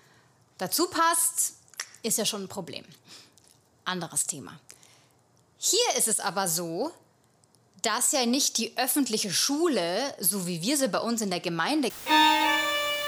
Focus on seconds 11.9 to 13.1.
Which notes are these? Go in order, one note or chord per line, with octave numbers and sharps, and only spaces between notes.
D#4 A5
D5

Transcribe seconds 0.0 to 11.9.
dazu passt, ist ja schon ein Problem. Anderes Thema. Hier ist es aber so, dass ja nicht die öffentliche Schule, so wie wir sie bei uns in der Gemeinde